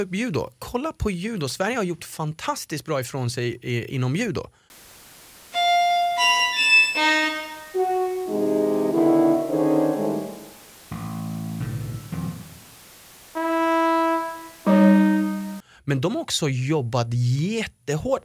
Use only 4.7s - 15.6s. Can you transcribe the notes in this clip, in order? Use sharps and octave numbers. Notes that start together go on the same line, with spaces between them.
F5
B5 F7
A6 E7
D#4
F#4
C3 E3 G#3 D#4 G4 G#4
B2 D3 D#3 E4
D3 D#3 C#4 D#4 G#4 C5
A2 D#3 G3 G#3
A1
B1 A2 D3
D#1 F2
E4
G3 D#4 C#5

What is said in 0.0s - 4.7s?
upp judo. Kolla på judo. Sverige har gjort fantastiskt bra ifrån sig i, inom judo.